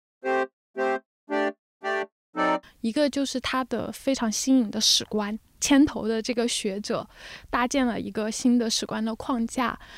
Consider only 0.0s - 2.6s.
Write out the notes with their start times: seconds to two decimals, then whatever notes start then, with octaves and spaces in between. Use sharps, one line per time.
0.24 A3 C4 G4 C5
0.77 A3 C4 G4 C5
1.30 A3 D4 G4 D5
1.83 A3 D4 G4 D5
2.36 F#3 C4 D#4 A4 D5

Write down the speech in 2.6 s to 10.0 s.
一个就是它的非常新颖的史观，牵头的这个学者搭建了一个新的史观的框架，